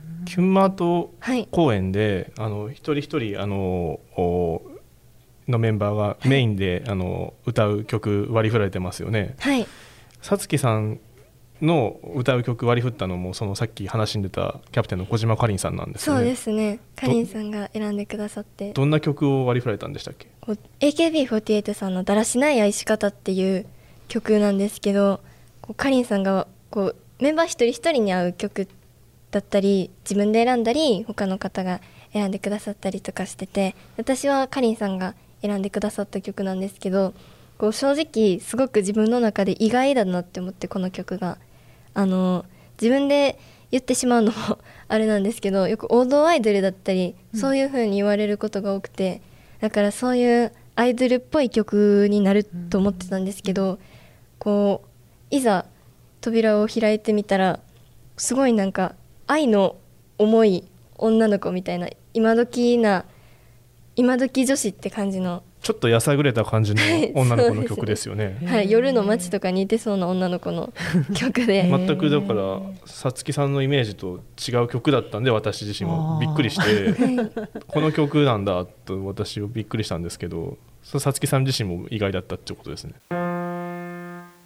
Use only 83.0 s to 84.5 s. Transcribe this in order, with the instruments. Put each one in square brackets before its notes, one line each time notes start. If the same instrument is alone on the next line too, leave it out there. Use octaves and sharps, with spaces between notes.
[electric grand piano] F3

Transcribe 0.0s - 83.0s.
キュンマートはい。公演であの一人一人あのおのメンバーがメインであの歌う曲割り振られてますよね。はい。さつきさんの歌う曲割り振ったのもそのさっき話に出たキャプテンの小島かりんさんなんですよね。そうですねかりんさんが選んでくださってどんな曲を割り振られたんでしたっけ？こう AKB48 さんの「だらしない愛し方」っていう 曲なんですけどこうかりんさんがこうメンバー一人一人に合う曲だったり自分で選んだり他の方が選んでくださったりとかしてて私はかりんさんが選んでくださった曲なんですけどこう正直すごく自分の中で意外だなって思ってこの曲が。あの自分で言ってしまうのも あれなんですけどよく王道アイドルだったり、そういう風に言われることが多くてだからそういうアイドルっぽい曲になると思ってたんですけど、こういざ扉を開いてみたらすごいなんか愛の重い女の子みたいな今時な今時女子って感じの、ちょっとやさぐれた感じの女の子の曲ですよね。はい、夜の街とかにいてそうな女の子の曲で。全くだからさつきさんのイメージと違う曲だったんで私自身も。びっくりして。この曲なんだと私びっくりしたんですけどさつきさん自身も意外だったってことですね。